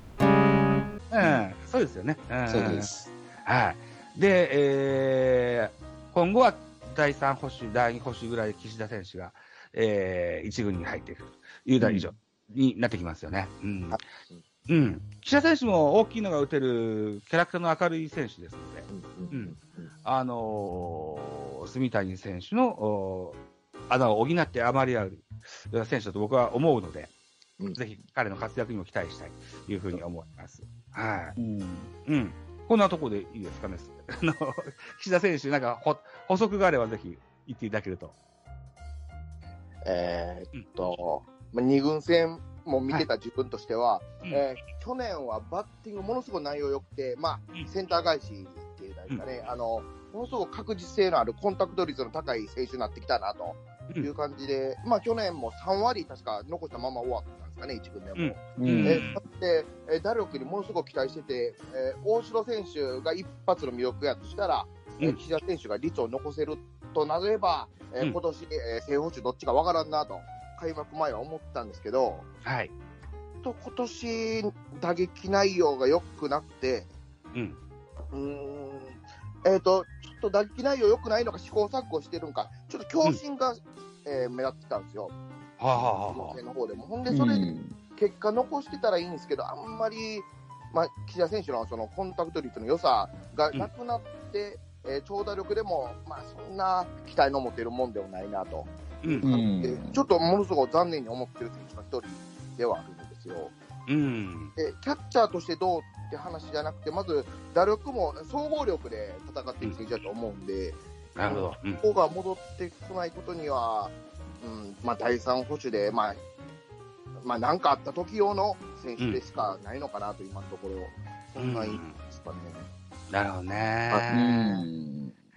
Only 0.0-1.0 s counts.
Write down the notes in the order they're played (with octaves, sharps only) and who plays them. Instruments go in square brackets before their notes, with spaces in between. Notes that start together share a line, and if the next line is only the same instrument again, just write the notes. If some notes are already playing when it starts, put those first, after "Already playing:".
[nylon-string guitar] C#3 G3 [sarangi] G#3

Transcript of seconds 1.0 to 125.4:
うん、そうですよね。うんそうです。はい。で、えー、今後は 第3保守、第2保守ぐらいで岸田選手が、えー、一軍に入っていくという代以上になってきますよね。うん。うん。岸田選手も大きいのが打てるキャラクターの明るい選手ですので、うんうんあのー、住谷選手のお穴を補って余りある選手だと僕は思うので、うんぜひ彼の活躍にも期待したいというふうに思います。はい。うん。うん。こんなとこでいいですかね。あの、岸田選手、なんかほ補足があればぜひ言っていただけると。えーっと、まあ、二軍戦も見てた自分としては、うん。えー去年はバッティングものすごく内容良くて、まうん。あ、センター返しっていうかね、あの、ものすごく確実性のあるコンタクト率の高い選手になってきたなという感じで、まあ去年も3割確か残したまま終わったかね、一軍でも。うん。うん。えーだって、えー、打力にものすごく期待してて、えー大城選手が一発の魅力やとしたら、えーうん。岸田選手が率を残せるとなれば、えーうん。今年、えー正捕手どっちかわからんなと、開幕前は思ったんですけど、はい。と今年打撃内容が良くなくて、うん。うーん、えっ、と、ちょっと打撃内容良くないのか試行錯誤してるんか、ちょっと強心が、えー目立ってたんですよ、はあ、はあはの方でも。ほんで、それで結果残してたらいいんですけど、あんまり、まあ、岸田選手のそのコンタクト率の良さがなくなって、えー長打力でも、まあ、そんな期待の持てるもんではないなと、あ、うん。うんでちょっとものすごく残念に思ってる選手の一人ではあるんですよ。うん。でキャッチャーとしてどうって話じゃなくて、まず打力も総合力で戦っていく選手だと思うんで、なるほど。うん。ここが戻ってこないことには、うん、まあ、第三保守で、まあ、まあ、なんかあった時用の選手でしかないのかなと、今のところ、そんないいですかね。なるほどうね。ん。